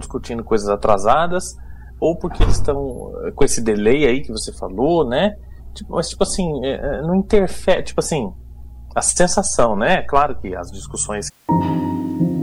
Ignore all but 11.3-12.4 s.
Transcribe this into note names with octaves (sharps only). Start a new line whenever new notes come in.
G2 F3 C4 D#4 A#5
F3 C4 D#4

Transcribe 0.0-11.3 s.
discutindo coisas atrasadas, ou porque eles estão eh, com esse delay aí que você falou, né? Tipo, mas, tipo assim, é, não interfere. Tipo assim, a sensação, né? Claro que as discussões